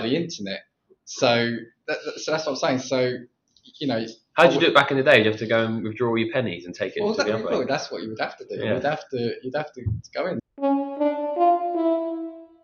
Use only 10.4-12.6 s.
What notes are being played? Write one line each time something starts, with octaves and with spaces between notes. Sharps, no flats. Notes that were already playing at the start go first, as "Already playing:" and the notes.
C#4
D4
F4
E4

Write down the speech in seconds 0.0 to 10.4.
the internet. So, that, that- so that's what I'm saying. So, you know, How did you do it back in the day? Did you have to go and withdraw your pennies and take it well, to that, the other well, bank? that's what you would have to do. Yeah. You'd have to, you'd have to go in.